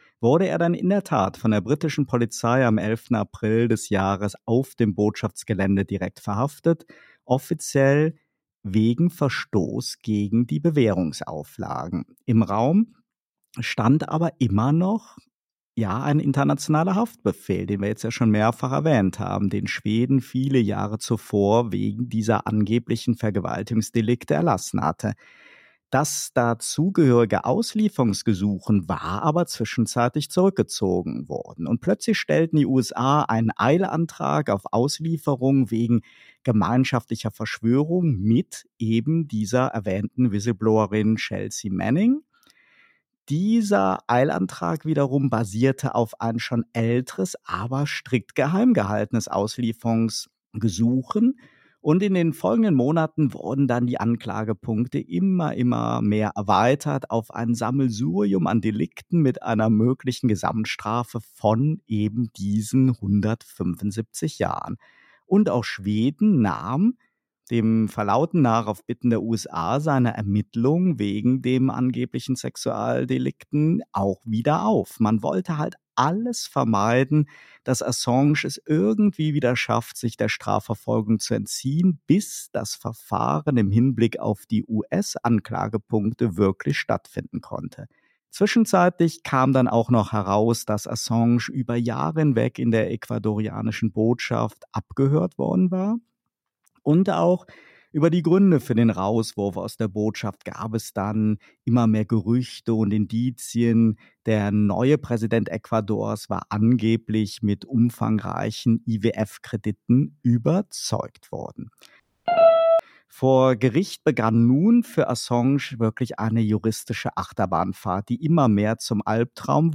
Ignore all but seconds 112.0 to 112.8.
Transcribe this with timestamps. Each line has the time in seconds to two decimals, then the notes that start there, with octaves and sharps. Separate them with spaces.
112.28 F5
112.37 E5